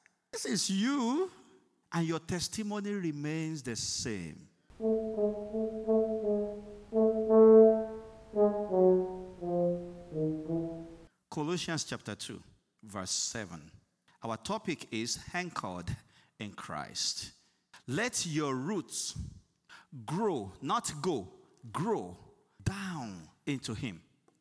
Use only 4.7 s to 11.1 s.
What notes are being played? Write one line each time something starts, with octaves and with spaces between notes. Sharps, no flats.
A3
G#3
A3
A3
G#3
A3
A3
G#3
F#3
F3
D#3
E3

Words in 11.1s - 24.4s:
Colossians chapter 2, verse 7. Our topic is anchored in Christ. Let your roots grow, not go, grow down into Him